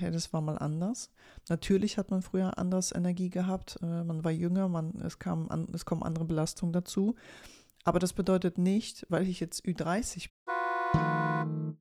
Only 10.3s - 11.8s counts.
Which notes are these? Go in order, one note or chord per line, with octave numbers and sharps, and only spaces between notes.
F4 F#4 B4
D#3 F3 A3